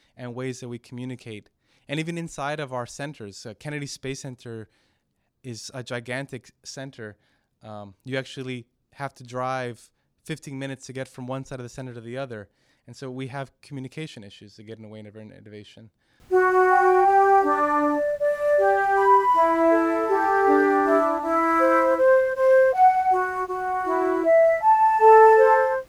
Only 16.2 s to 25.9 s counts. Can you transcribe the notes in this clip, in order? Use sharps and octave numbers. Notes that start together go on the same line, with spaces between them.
F#4
G5
G4
D4
D5
D5
G4
B5
E4
A4
G4
D4
E4
E4
C5
C5
C5
F#5
F#4
F#4
E4
E5
A5
A4
C5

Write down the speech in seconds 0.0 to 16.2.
and ways that we communicate. And even inside of our centers, uh, Kennedy Space Center is a gigantic center. Um, you actually have to drive 15 minutes to get from one side of the center to the other. And so we have communication issues that get in the way of innovation.